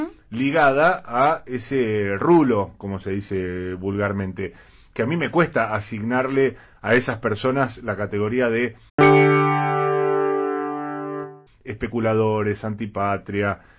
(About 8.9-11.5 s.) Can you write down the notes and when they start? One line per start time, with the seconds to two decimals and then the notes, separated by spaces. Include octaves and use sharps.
8.98 D3 G4 C#7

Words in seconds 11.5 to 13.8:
especuladores, antipatria,